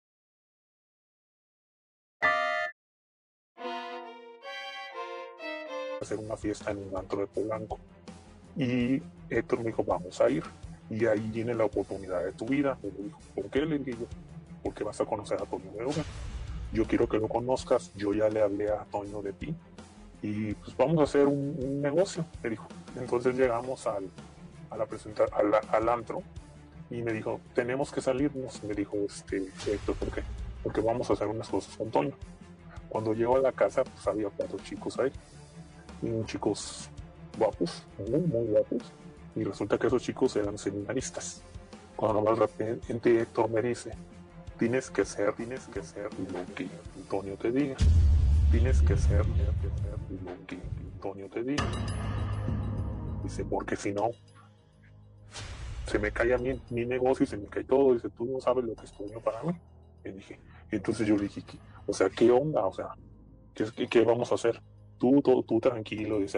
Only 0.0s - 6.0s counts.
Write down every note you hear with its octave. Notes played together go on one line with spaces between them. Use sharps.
D#5 F5 D6 A6 B6
B3 F4 B4 A#5
A#4
C#5 G5 G6 B6
F4 A#4 C5
D#4 E5
D4 C5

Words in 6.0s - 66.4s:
a hacer una fiesta en un antro de Polanco. Y Héctor me dijo, vamos a ir. Y ahí viene la oportunidad de tu vida. Y me dijo, ¿por qué? Le dije yo, porque vas a conocer a Toño Berumen. Yo quiero que lo conozcas. Yo ya le hablé a Toño de ti. Y pues vamos a hacer un, un negocio, me dijo. Entonces llegamos al, a la al, al antro y me dijo, tenemos que salirnos. Me dijo, este, Héctor, ¿por qué? Porque vamos a hacer unas cosas con Toño. Cuando llego a la casa, pues había cuatro chicos ahí. Y chicos guapos, muy, muy guapos. Y resulta que esos chicos eran seminaristas. Cuando más repente Héctor me dice, tienes que ser, tienes que ser lo que Antonio te diga. Tienes que ser, lo que Antonio te diga. Dice, porque si no, se me cae a mí mi negocio y se me cae todo. Dice, tú no sabes lo que es Toño para mí. Y dije, entonces yo le dije, ¿qué- o sea, ¿qué onda? O sea, ¿qué, qué, qué vamos a hacer? Tú, tú, tú tranquilo, dice,